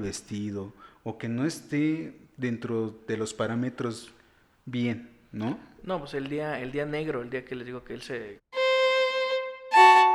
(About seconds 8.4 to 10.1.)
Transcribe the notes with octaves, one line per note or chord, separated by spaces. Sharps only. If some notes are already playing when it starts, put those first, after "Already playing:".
C5
F#4 A5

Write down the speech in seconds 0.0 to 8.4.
vestido, o que no esté dentro de los parámetros bien, ¿no? No, pues el día, el día negro, el día que les digo que él se,